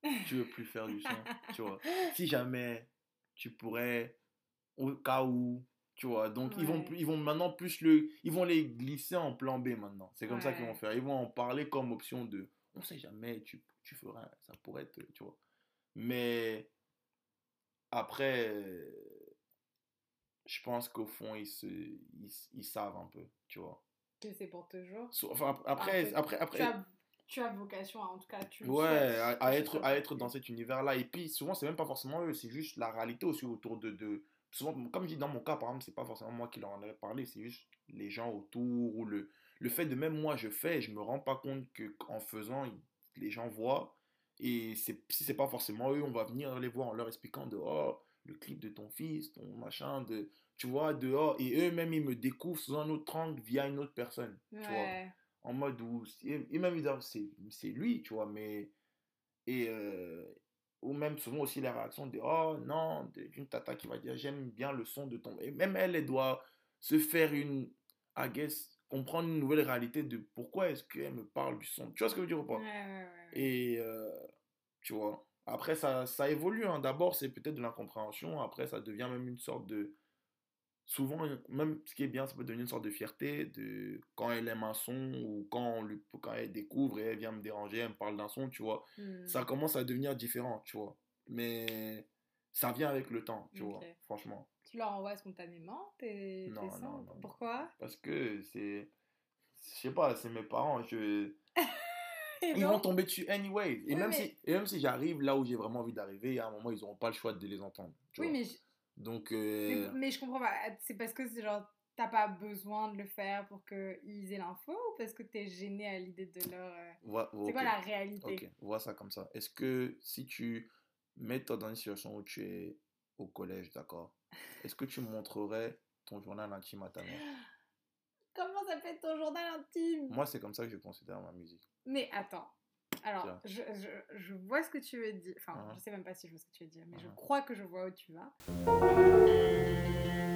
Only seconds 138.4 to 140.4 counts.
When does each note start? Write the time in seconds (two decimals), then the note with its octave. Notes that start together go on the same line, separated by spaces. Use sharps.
138.48 F2
138.67 F#1 A#4
138.82 F#4
138.87 F2
138.97 F#4
139.07 F#1
139.12 A4
139.26 F3
139.46 C2
139.66 F3
139.85 F3
140.05 F3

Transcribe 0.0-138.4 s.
tu veux plus faire du son, tu vois, si jamais tu pourrais, au cas où, tu vois, donc ils vont, ils vont maintenant plus le, ils vont les glisser en plan B maintenant, c'est comme ça qu'ils vont faire, ils vont en parler comme option de, on sait jamais, tu, tu feras, ça pourrait être, tu vois, mais après, je pense qu'au fond, ils, se, ils, ils savent un peu, tu vois. que c'est pour toujours. So- Enfin, ap- après, après, tu, après, as, tu as vocation, à, en tout cas, tu ouais, à, être, à être dans cet univers-là. Et puis, souvent, c'est même pas forcément eux, c'est juste la réalité aussi autour de, de... Souvent, comme je dis dans mon cas, par exemple, c'est pas forcément moi qui leur en ai parlé, c'est juste les gens autour ou le, le fait de même moi je fais, je me rends pas compte que en faisant, les gens voient. Et si c'est pas forcément eux, on va venir les voir en leur expliquant de oh, le clip de ton fils, ton machin, de, tu vois, de oh, et eux-mêmes ils me découvrent sous un autre angle via une autre personne, tu vois en mode où et et même ils disent, c'est c'est lui tu vois mais et euh, ou même souvent aussi la réaction de oh non d'une tata qui va dire j'aime bien le son de ton et même elle elle doit se faire une I guess comprendre une nouvelle réalité de pourquoi est-ce qu'elle me parle du son tu vois ce que je veux dire ou Ouais, pas ouais, ouais. et euh, tu vois après ça ça évolue hein. d'abord c'est peut-être de l'incompréhension après ça devient même une sorte de souvent, même ce qui est bien, ça peut devenir une sorte de fierté de quand elle aime un son ou quand, on lui, quand elle découvre et elle vient me déranger, elle me parle d'un son, tu vois. Hmm. Ça commence à devenir différent, tu vois. Mais ça vient avec le temps, tu vois, franchement. Tu leur envoies spontanément tes, Non, tes non, sons? non, non. Pourquoi? Parce que c'est. Je sais pas, c'est mes parents. Je... Ils vont tomber dessus anyway. Et, Oui, même, mais- si, et même si j'arrive là où j'ai vraiment envie d'arriver, à un moment, ils n'auront pas le choix de les entendre. tu Oui, vois. mais Donc, mais, euh, mais je comprends pas. C'est parce que c'est genre t'as pas besoin de le faire pour qu'ils aient l'info ou parce que t'es gêné à l'idée de leur. euh, C'est quoi la réalité? Ok, vois ça comme ça. Est-ce que si tu mets toi dans une situation où tu es au collège, d'accord, est-ce que tu montrerais ton journal intime à ta mère? Comment ça fait ton journal intime? Moi, c'est comme ça que je considère ma musique. Mais attends. Alors, je, je, je vois ce que tu veux dire. Enfin, Mhm. je sais même pas si je vois ce que tu veux dire, mais je Mhm. crois que je vois où tu vas.